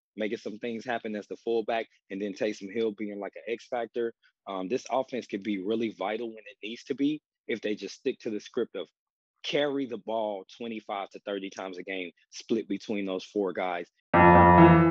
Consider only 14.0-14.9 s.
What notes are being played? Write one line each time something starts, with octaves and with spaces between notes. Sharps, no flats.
F2
F2
E3